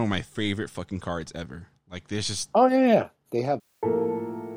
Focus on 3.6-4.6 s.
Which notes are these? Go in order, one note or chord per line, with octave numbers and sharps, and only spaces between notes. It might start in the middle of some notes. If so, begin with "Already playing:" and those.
A2 F3 A#3 A4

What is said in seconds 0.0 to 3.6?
of my favorite fucking cards ever. Like there's just Oh yeah, yeah, they have